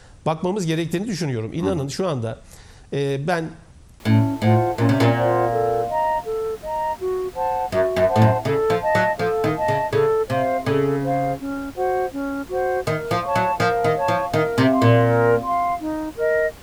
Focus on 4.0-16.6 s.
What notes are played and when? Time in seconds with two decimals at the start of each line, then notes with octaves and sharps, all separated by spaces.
4.05 A2 C#4
4.42 A2 F4 C5 F#5
4.78 A#2 C#4
4.89 C3
5.00 A#2
5.15 F4 C5 F#5
5.52 A4
5.89 D#5 A#5
6.25 A4
6.63 D#5 A#5
6.99 F#4
7.35 C5 F#5 A5
7.72 F#2 F#4
7.96 F#2
8.09 C5 F#5 A5
8.16 A2
8.22 F#2
8.45 C#3 A4
8.70 F3
8.82 D#5 A5
8.95 F#3
9.19 F3 A4
9.44 D#3
9.56 D#5 A5
9.68 C#3
9.93 C#3 A4
10.29 C3 C5 F5
10.66 C#3 A4
11.03 C5 F5
11.39 C#4
11.76 F#4 C5 F#5
12.13 C#4
12.50 F#4 C5 F#5
12.87 D#3 A#4
13.11 F3
13.23 C#5 A5 C#6
13.35 F#3
13.60 F3 A#4
13.84 D#3
13.96 C#5 A5 C#6
14.08 F3
14.33 D#3 A#4
14.58 C3
14.71 F5 C6
14.82 A#2
15.06 A#4
15.43 F5 C6
15.80 D#4
16.17 A#4 D#5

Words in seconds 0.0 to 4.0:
bakmamız gerektiğini düşünüyorum. İnanın şu anda e, ben